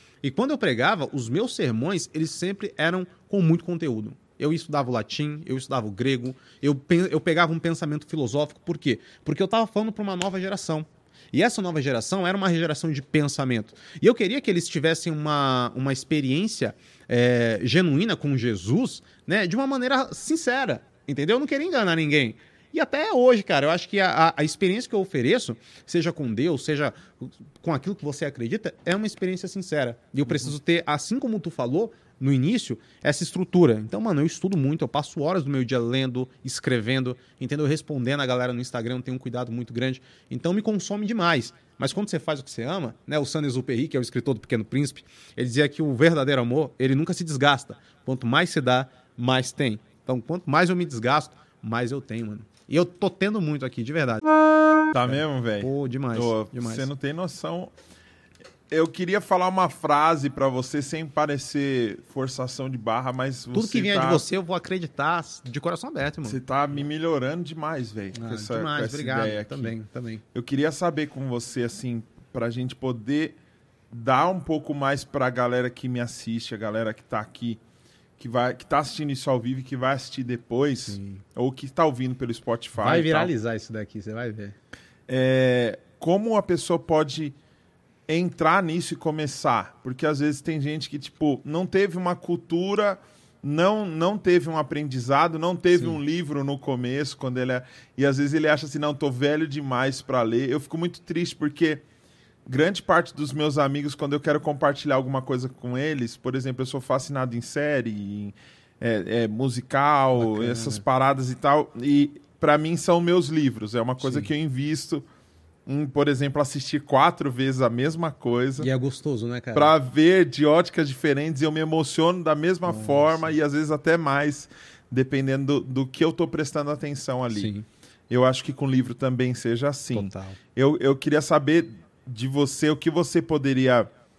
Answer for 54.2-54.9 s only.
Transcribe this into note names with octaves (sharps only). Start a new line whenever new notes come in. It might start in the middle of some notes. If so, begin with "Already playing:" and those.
D#4